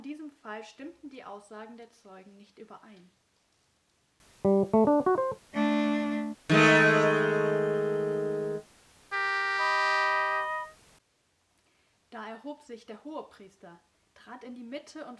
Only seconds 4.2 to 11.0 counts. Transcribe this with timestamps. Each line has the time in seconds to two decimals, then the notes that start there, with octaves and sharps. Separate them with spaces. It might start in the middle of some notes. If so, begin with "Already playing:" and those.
4.45 G3
4.74 A3
4.87 D4
5.06 F#4
5.18 C5
5.54 A3 D4
6.49 D#3 G#3 A3
9.13 G4 A#4
9.59 D#5 B5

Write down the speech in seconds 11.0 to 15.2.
Da erhob sich der Hohepriester, trat in die Mitte und